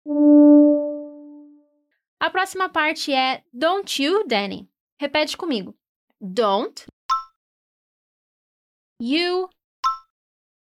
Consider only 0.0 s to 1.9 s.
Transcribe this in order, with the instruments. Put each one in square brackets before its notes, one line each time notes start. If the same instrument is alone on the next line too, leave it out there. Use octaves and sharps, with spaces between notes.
[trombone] D4